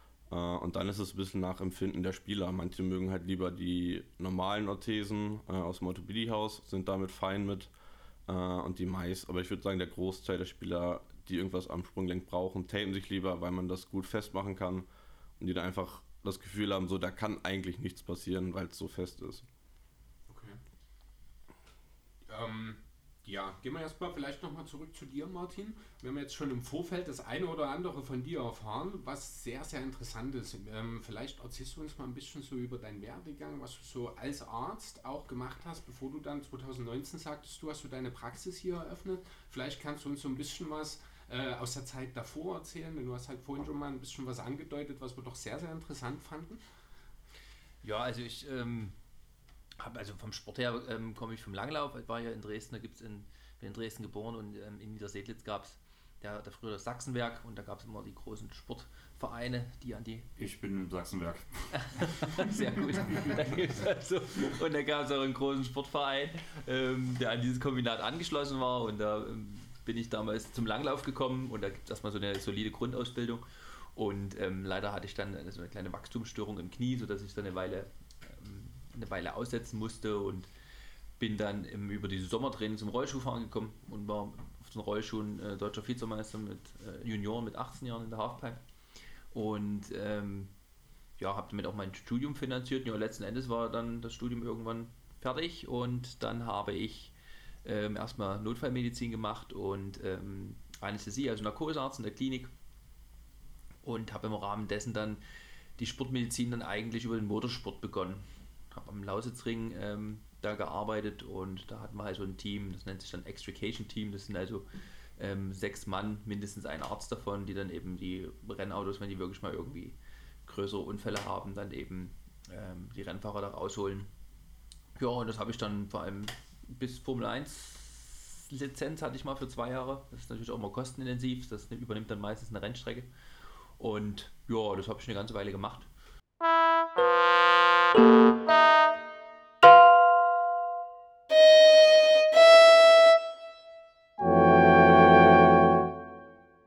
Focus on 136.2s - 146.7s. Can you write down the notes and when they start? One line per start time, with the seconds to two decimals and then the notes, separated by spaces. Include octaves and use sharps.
136.42 E4
136.98 F3 B4
137.95 B2 A#3 G4 A4
138.49 D#4 E5
139.63 B4 F5 C6 F6 F7
141.32 D#5
142.35 E5
144.21 F2 E3 A3 F#4 C#5 G5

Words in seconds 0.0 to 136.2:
Äh, Und dann ist es ein bisschen nach Empfinden der Spieler. Manche mögen halt lieber die normalen Orthesen äh, aus dem Orthopädiehaus, sind damit fein mit. Äh, Und die meist, aber ich würde sagen, der Großteil der Spieler, die irgendwas am Sprunggelenk brauchen, tapen sich lieber, weil man das gut festmachen kann. Und die dann einfach das Gefühl haben, so da kann eigentlich nichts passieren, weil es so fest ist. Okay. Ähm, ja, gehen wir erstmal vielleicht nochmal zurück zu dir, Martin. Wir haben jetzt schon im Vorfeld das eine oder andere von dir erfahren, was sehr, sehr interessant ist. Ähm, vielleicht erzählst du uns mal ein bisschen so über deinen Werdegang, was du so als Arzt auch gemacht hast, bevor du dann 2019 sagtest, du hast du deine Praxis hier eröffnet. Vielleicht kannst du uns so ein bisschen was äh, aus der Zeit davor erzählen, denn du hast halt vorhin schon mal ein bisschen was angedeutet, was wir doch sehr, sehr interessant fanden. Ja, also ich ähm, also vom Sport her ähm, komme ich vom Langlauf. Ich war ja in Dresden, da gibt es in, bin in Dresden geboren und ähm, in Niedersedlitz gab es der, der früher das Sachsenwerk und da gab es immer die großen Sportvereine, die an die Ich bin im Sachsenwerk. sehr gut. Also, und da gab es auch einen großen Sportverein, ähm, der an dieses Kombinat angeschlossen war. Und da ähm, bin ich damals zum Langlauf gekommen und da gibt es erstmal so eine solide Grundausbildung. Und ähm, leider hatte ich dann so eine kleine Wachstumsstörung im Knie, sodass ich dann eine Weile, ähm, eine Weile aussetzen musste und bin dann im, über diese Sommertraining zum Rollschuhfahren gekommen und war auf den Rollschuhen äh, deutscher Vizemeister mit äh, Junioren mit 18 Jahren in der Halfpipe. Und ähm, ja, habe damit auch mein Studium finanziert. Ja, letzten Endes war dann das Studium irgendwann fertig und dann habe ich ähm, erstmal Notfallmedizin gemacht und ähm, Anästhesie, also Narkosearzt in der Klinik und habe im Rahmen dessen dann die Sportmedizin dann eigentlich über den Motorsport begonnen. Habe am Lausitzring ähm, da gearbeitet und da hatten wir halt so ein Team, das nennt sich dann Extrication Team. Das sind also ähm, sechs Mann, mindestens ein Arzt davon, die dann eben die Rennautos, wenn die wirklich mal irgendwie größere Unfälle haben, dann eben ähm, die Rennfahrer da rausholen. Ja, und das habe ich dann vor allem bis Formel 1 Lizenz hatte ich mal für zwei Jahre. Das ist natürlich auch mal kostenintensiv. Das übernimmt dann meistens eine Rennstrecke. Und ja, das habe ich eine ganze Weile gemacht.